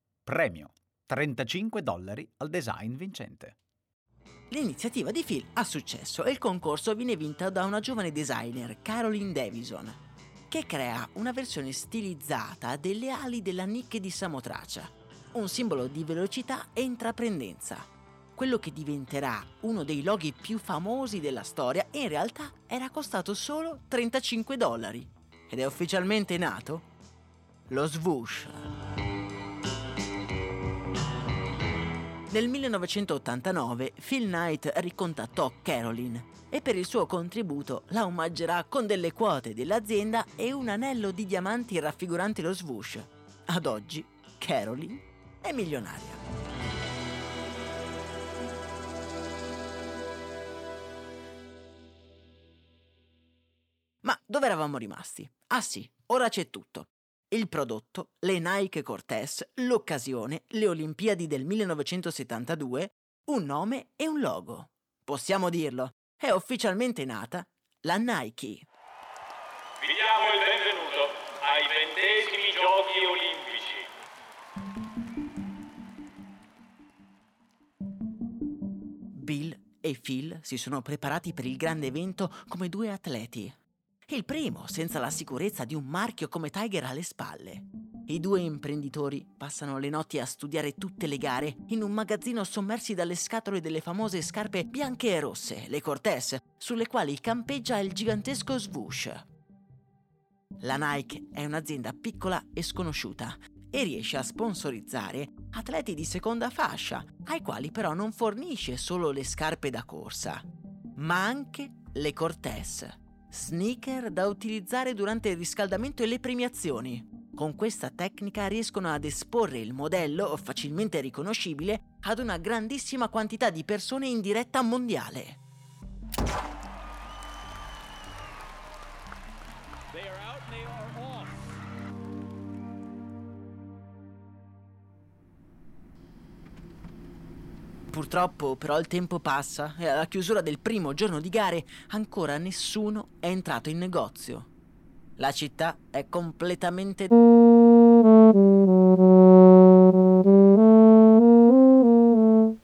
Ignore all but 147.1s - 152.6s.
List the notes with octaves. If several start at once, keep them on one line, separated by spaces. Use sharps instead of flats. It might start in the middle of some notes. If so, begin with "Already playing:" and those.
Already playing: A#3
A3
G3
F#3
F#3
F#3
G3
A3
A#3
C4
A#3
A3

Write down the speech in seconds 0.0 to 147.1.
Premio 35 dollari al design vincente. L'iniziativa di Phil ha successo e il concorso viene vinto da una giovane designer, Caroline Davison, che crea una versione stilizzata delle ali della Nike di Samotracia, un simbolo di velocità e intraprendenza. Quello che diventerà uno dei loghi più famosi della storia in realtà era costato solo 35 dollari ed è ufficialmente nato lo swoosh. Nel 1989 Phil Knight ricontattò Caroline e per il suo contributo la omaggerà con delle quote dell'azienda e un anello di diamanti raffigurante lo swoosh. Ad oggi Caroline è milionaria. Ma dove eravamo rimasti? Ah sì, ora c'è tutto il prodotto, le Nike Cortez, l'occasione, le Olimpiadi del 1972, un nome e un logo. Possiamo dirlo, è ufficialmente nata la Nike. Vi diamo il benvenuto ai ventesimi Giochi Olimpici. Bill e Phil si sono preparati per il grande evento come due atleti il primo senza la sicurezza di un marchio come Tiger alle spalle. I due imprenditori passano le notti a studiare tutte le gare in un magazzino sommersi dalle scatole delle famose scarpe bianche e rosse, le Cortez, sulle quali campeggia il gigantesco swoosh. La Nike è un'azienda piccola e sconosciuta e riesce a sponsorizzare atleti di seconda fascia, ai quali però non fornisce solo le scarpe da corsa, ma anche le Cortez sneaker da utilizzare durante il riscaldamento e le premiazioni. Con questa tecnica riescono ad esporre il modello, facilmente riconoscibile, ad una grandissima quantità di persone in diretta mondiale. Purtroppo però il tempo passa e alla chiusura del primo giorno di gare ancora nessuno è entrato in negozio. La città è completamente